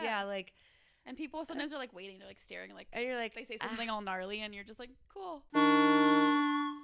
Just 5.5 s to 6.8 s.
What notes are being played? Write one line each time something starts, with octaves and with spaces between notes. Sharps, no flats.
D#3 D4 C#6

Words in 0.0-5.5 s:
yeah like and people sometimes are like waiting they're like staring like and you're like they say "Ah, something all gnarly and you're just like cool.